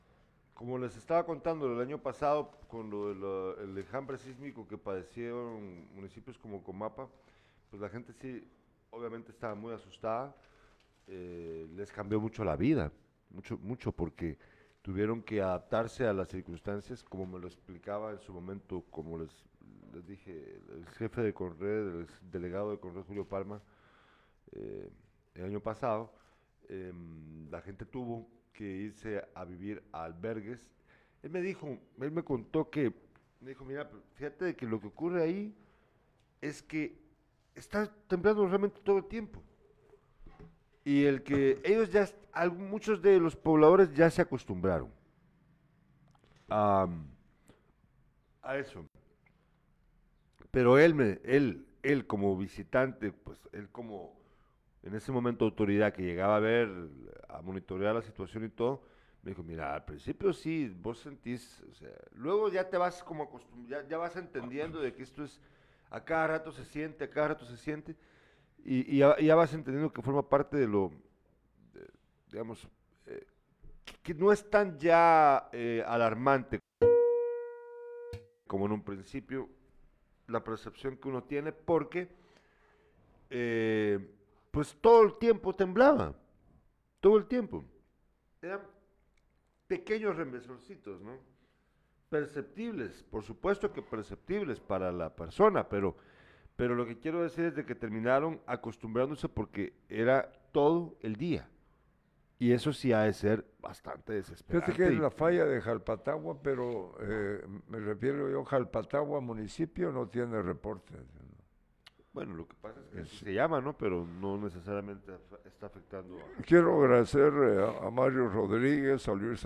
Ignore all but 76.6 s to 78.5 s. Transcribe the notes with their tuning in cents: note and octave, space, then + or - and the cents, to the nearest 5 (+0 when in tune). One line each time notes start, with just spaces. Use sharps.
A#4 +40